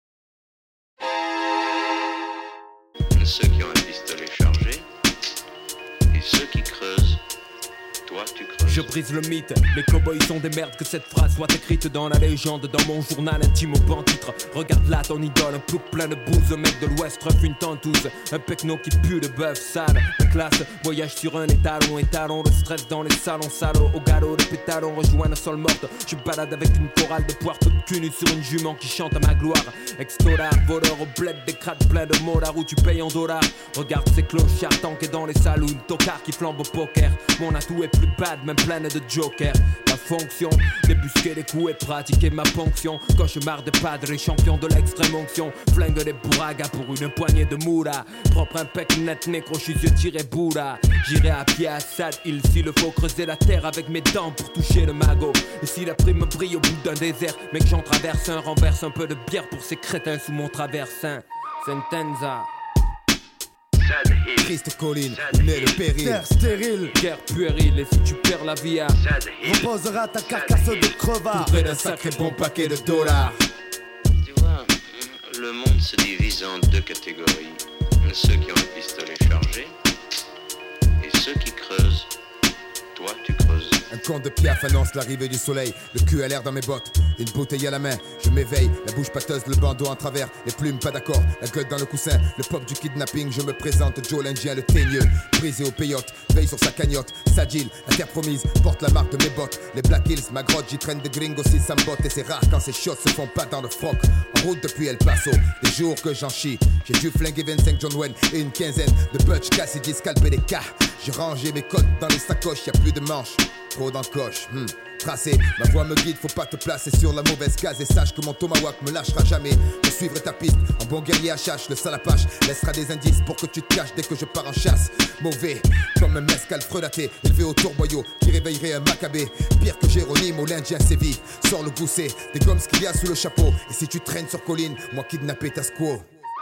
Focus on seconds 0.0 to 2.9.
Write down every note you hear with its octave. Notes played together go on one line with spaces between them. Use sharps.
E4 G#4 C5 A5 A#5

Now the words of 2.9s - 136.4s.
Ceux qui ont un pistolet chargé et ceux qui creusent. Je brise le mythe, les cowboys sont des merdes que cette phrase soit écrite dans la légende, dans mon journal intime au ban titre. Regarde là ton idole, un plouc plein de bouse, mec de l'ouest ref une tentouse, un pecno qui pue de bœuf sale. La voyage sur un étalon, étalon de stress dans les salons salauds, au galop de pétalons, rejoint la sol morte. Je balade avec une chorale de poire toute cul nue sur une jument qui chante à ma gloire. Ex-dollar, voleur au bled, des crades pleins de molards où tu payes en dollars. Regarde ces clochards tankés dans les saloons, tocards qui flambent au poker. Mon atout est plus bad, même pleine de jokers. La fonction, débusquer les coups et pratiquer ma ponction. Cauchemar de padre champion de l'extrême onction. Flingue les bourragas pour une poignée de moula. Propre impec net, nécro, je suis tiré J'irai à pied à Sad Hill s'il faut creuser la terre avec mes dents pour toucher le magot. Et si la prime brille au bout d'un désert, mec, j'en traverse un, renverse un peu de bière pour ces crétins sous mon traversin. Sentenza. Triste colline, naît le péril. Terre stérile, Guerre puérile, et si tu perds la vie à reposera ta carcasse de crevard. Près d'un sacré bon paquet de dollars. Tu vois, le monde se divise en deux catégories. Ceux qui ont un pistolet chargé ceux qui creusent. Toi, tu creuses. Un conte de piaf annonce l'arrivée du soleil. Le cul à l'air dans mes bottes, une bouteille à la main. Je m'éveille, la bouche pâteuse, le bandeau en travers. Les plumes pas d'accord, la gueule dans le coussin. Le pop du kidnapping, je me présente. Joe l'Indien, le teigneux. Brisé au payotte, veille sur sa cagnotte. Sagile, la terre promise, porte la marque de mes bottes. Les Black Hills, ma grotte, j'y traîne des gringos si ça botte. Et c'est rare quand ces shots se font pas dans le froc. En route depuis El Paso, des jours que j'en chie. J'ai dû flinguer 25 John Wayne et une quinzaine de Butch Cassidy, scalper des cas. J'ai rangé mes codes dans les sacoches, y a plus de manches. Trop d'encoches, hmm. Tracé, ma voix me guide, faut pas te placer sur la mauvaise case et sache que mon tomahawk me lâchera jamais. Je suivrai ta piste, en bon guerrier à chasse, le salapache laissera des indices pour que tu te caches dès que je pars en chasse. Mauvais, comme un mescal frelaté, élevé au tourboyau, qui réveillerait un macabé. Pire que Jérôme ou l'Indien sévit, sors le gousset, des gommes qu'il y a sous le chapeau. Et si tu traînes sur colline, moi kidnapper ta squaw.